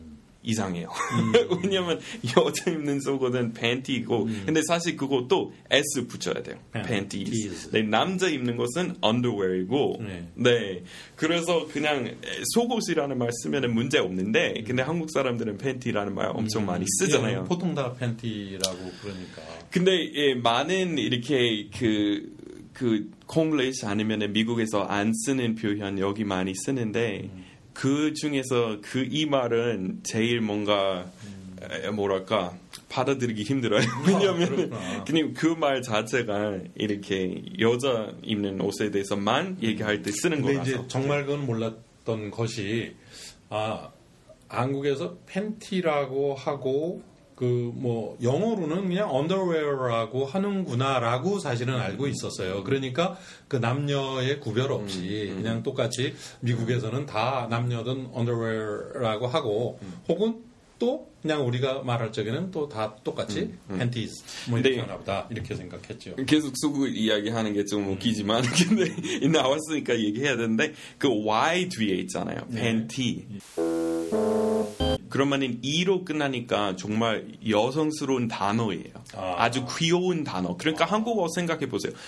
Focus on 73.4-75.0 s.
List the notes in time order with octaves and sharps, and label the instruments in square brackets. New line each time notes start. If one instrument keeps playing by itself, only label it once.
[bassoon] E2
[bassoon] G#2 [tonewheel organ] A3
[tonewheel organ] D#2 C4 G6 [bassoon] G#2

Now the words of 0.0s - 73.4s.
이상해요. 왜냐면 여자 입는 속옷은 팬티고, 근데 사실 그것도 s 붙여야 돼요. 팬티. 팬티. 네, 남자 입는 것은 underwear이고, 네. 네. 그래서 그냥 속옷이라는 말 쓰면은 문제 없는데, 근데 한국 사람들은 팬티라는 말 엄청 많이 쓰잖아요. 예, 보통 다 팬티라고 그러니까. 근데 예, 많은 이렇게 그, 그 콩글리시 아니면 미국에서 안 쓰는 표현 여기 많이 쓰는데 그 중에서 그 이 말은 제일 뭔가 에, 뭐랄까 받아들이기 힘들어요. 왜냐면 그렇구나. 그냥 그 말 자체가 이렇게 여자 입는 옷에 대해서만 얘기할 때 쓰는 거라서. 이제 정말 그건 몰랐던 것이 아 한국에서 팬티라고 하고 그 뭐 영어로는 그냥 underwear라고 하는구나라고 사실은 알고 있었어요. 그러니까 그 남녀의 구별 없이 그냥 똑같이 미국에서는 다 남녀든 underwear라고 하고 혹은 또 그냥 우리가 말할 적에는 또 다 똑같이 팬티스 뭐 이렇게 네. 하나 보다 이렇게 생각했죠. 계속 속옷 이야기하는 게 좀 웃기지만 근데 나왔으니까 얘기해야 되는데 그 Y 뒤에 있잖아요. 팬티.